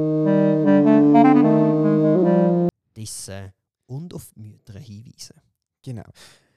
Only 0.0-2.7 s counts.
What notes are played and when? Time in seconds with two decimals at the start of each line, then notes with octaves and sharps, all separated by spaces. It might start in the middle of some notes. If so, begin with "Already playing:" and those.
Already playing: D#3
0.25 G3
0.65 D3 G3
0.85 A3
1.14 A#3
1.24 C4
1.34 B3
1.43 D#3 A3
1.83 G#3
2.03 G#3
2.16 F#3
2.22 F3 G3